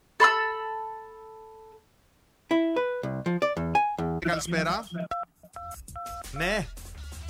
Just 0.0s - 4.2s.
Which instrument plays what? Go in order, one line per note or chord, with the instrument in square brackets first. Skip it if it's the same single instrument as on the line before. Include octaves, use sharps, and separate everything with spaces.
[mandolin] A4 B5 C6 E6
[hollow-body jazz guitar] E4
B4
C2
F3
D5
E2
G#5
E2